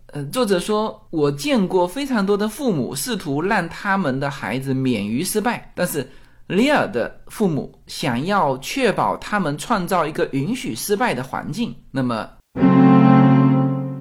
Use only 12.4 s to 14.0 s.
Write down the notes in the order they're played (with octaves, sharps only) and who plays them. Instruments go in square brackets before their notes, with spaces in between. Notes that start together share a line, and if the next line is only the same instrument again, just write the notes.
[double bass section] C#3 F#3 A3 C4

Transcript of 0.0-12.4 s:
呃，作者说我见过非常多的父母试图让他们的孩子免于失败，但是里尔的父母想要确保他们创造一个允许失败的环境，那么。